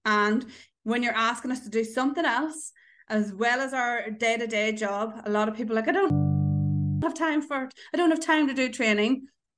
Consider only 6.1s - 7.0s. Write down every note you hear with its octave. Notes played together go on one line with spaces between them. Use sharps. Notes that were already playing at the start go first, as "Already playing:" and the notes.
Already playing: G2 D3 D4